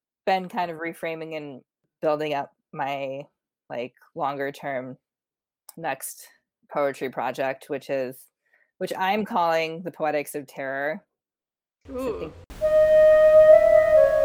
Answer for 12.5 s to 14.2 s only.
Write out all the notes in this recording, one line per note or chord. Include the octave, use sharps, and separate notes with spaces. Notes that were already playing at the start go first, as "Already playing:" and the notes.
D#5
E5
D#5
C#5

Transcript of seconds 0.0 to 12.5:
been kind of reframing and building up my like longer term next poetry project, which is which I'm calling the poetics of terror. So